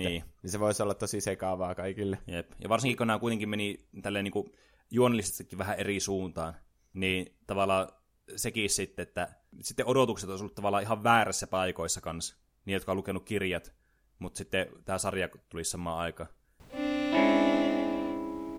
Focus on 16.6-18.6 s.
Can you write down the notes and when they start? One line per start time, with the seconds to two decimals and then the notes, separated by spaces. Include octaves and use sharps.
16.73 C4 D4
17.13 G#3 C#4 E4